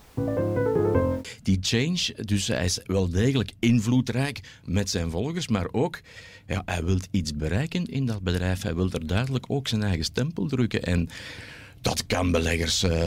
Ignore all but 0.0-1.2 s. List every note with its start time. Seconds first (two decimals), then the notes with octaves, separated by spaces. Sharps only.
0.17 A1 B4
0.28 D5
0.37 G#2 F3 C5
0.56 A1 B4
0.66 A4
0.75 G#2 F3 G#4
0.85 A4
0.94 F1 C5